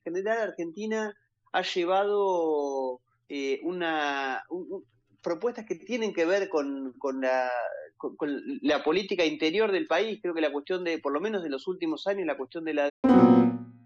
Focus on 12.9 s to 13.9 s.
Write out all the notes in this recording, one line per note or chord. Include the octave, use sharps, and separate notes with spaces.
A#2 F#3 B3 C4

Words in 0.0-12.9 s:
general Argentina ha llevado una, propuestas que tienen que ver con, con, la, con, la, política interior del país. Creo que la cuestión de, por lo menos de los últimos años, la cuestión de la